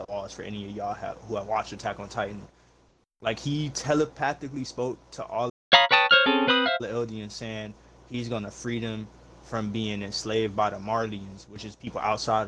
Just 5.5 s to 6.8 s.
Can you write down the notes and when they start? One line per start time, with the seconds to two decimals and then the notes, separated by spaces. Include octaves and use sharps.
5.73 C#5 F5 A#5 B5 D#6
5.91 B4 C#5 G5 A5 D#6
6.11 C5 C#5 F6
6.26 C4 C#4 G#4 A4
6.47 C4 B4 C5 B5 D#6
6.66 C5 E5 F5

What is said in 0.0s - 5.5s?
the walls for any of y'all have, who have watched Attack on Titan. Like he telepathically spoke to all